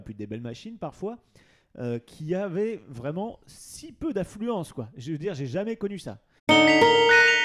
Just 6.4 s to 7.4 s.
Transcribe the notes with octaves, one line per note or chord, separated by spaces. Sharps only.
D3 D#4 C#7 G7
B6 F7
A#4
F#6 A#6 D#7
F7